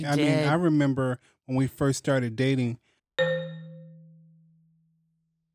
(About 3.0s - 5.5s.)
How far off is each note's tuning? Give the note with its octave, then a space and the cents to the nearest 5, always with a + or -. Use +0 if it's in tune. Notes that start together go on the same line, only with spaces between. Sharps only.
E3 -30 C5 +0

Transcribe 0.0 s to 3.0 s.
she i mean i remember when we first started dating